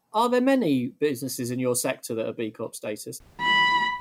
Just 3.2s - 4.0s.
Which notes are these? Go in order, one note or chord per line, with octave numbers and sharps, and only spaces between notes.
B5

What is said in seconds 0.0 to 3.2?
Are there many businesses in your sector that are B Corp status?